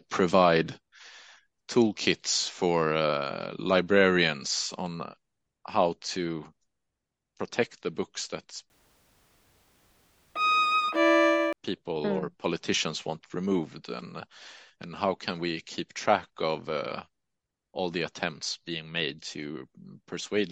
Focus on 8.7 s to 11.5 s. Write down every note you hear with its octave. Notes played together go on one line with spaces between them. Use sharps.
D#6
E4 D5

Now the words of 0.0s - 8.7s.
provide toolkits for uh, librarians on how to protect the books that